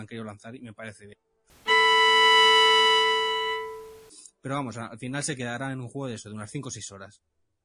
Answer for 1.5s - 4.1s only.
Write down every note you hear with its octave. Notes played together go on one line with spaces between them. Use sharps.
A4 B5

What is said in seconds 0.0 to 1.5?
han querido lanzar y me parece bien.